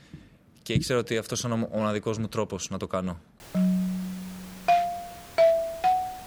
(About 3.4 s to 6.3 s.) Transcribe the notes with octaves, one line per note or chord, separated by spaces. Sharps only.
F#3
F5
E5
F#5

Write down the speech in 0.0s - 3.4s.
Και ήξερα ότι αυτός είναι ο μοναδικός μου τρόπος να το κάνω